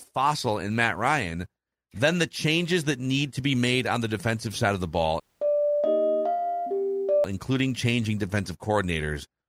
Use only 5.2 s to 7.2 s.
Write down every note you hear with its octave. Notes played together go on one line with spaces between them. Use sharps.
D5
A#3 D#4 G4 D#5
F5
C4 G4
D5